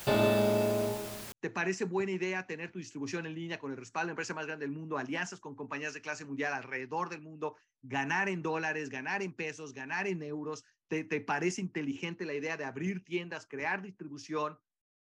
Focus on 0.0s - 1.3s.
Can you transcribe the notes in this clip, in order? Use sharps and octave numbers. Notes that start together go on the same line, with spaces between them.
A#1 A2 G#3 A5